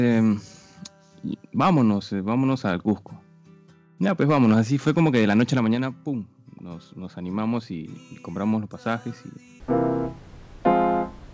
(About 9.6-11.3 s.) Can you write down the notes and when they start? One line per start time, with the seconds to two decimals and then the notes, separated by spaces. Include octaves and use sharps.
9.68 C3 E3 A#3 F4
10.65 F3 G#3 C4 F4